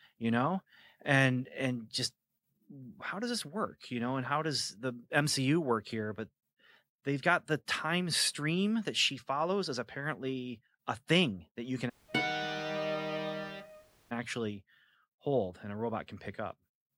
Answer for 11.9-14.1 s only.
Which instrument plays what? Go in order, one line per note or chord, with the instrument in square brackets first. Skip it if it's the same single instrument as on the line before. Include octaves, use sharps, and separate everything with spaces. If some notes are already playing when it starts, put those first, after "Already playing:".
[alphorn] D#3 [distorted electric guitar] G3 B5 [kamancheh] D#5 [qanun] F#5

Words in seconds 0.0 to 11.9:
you know, and and just how does this work, you know, and how does the MCU work here? But they've got the time stream that she follows as apparently a thing that you can